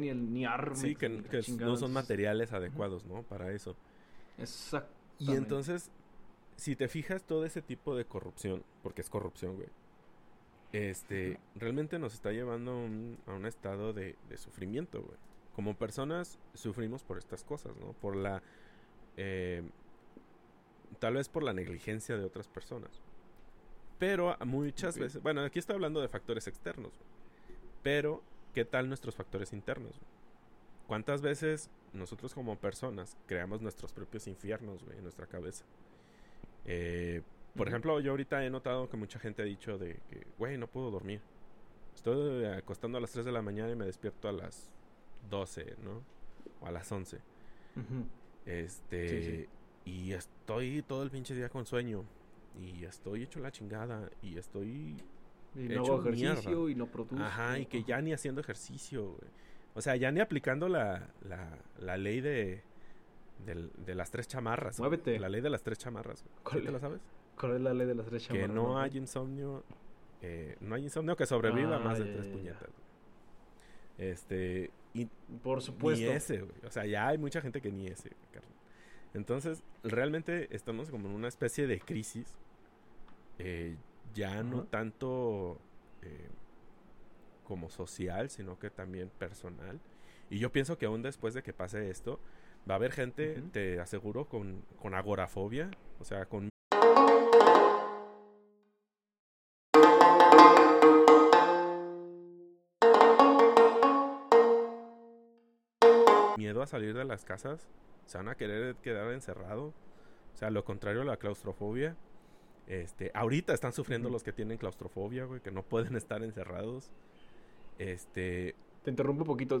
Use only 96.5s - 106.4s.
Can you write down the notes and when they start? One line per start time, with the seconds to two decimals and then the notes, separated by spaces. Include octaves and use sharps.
96.72 G#3
96.82 A#3
96.96 C#4
97.08 A#3
97.33 A#3
97.40 G#3
97.47 F3
97.55 G#3
99.74 D#3
99.83 F3
100.01 F3
100.20 F3
100.32 D#3
100.38 F3
100.57 D#3
100.82 D#3
101.08 D#3
101.33 F3
102.82 A#3
102.94 G#3
103.01 A#3
103.19 C#4
103.39 A#3
103.57 A#3
103.83 C#4
104.32 A#3
105.82 A#3
106.07 G#3